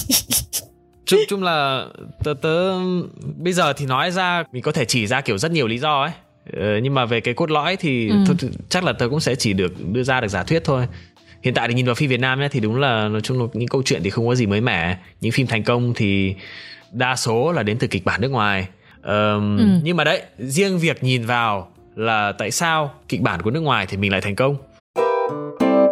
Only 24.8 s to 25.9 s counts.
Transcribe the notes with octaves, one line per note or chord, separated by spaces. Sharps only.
G4 A#4 B4 E5 F5 G5
D3
G3 C4 E4 G4 A4 D5